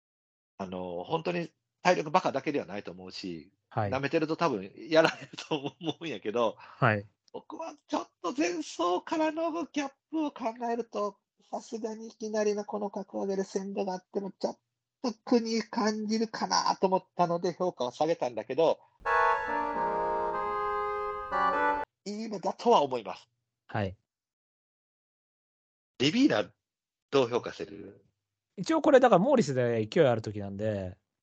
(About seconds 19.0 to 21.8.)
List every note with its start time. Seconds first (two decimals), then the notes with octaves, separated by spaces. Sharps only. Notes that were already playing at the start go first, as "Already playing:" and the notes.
19.06 A#4 B4 C#5 E5 G#5 A5
19.48 A#3 D4
19.75 F3 G#3 A#3
20.33 G#4 C5
21.32 F#3 C#4 G4 D5 B5 F#6
21.52 D4 A4 B4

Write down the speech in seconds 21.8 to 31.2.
いい馬だとは思います。はい。リビーナ、どう評価してる？一応これ、だからモーリスで勢いある時なんで、